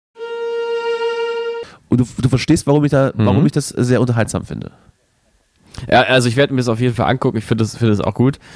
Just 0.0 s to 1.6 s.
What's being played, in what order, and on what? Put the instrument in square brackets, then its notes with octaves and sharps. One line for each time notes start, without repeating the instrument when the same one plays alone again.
[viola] A#4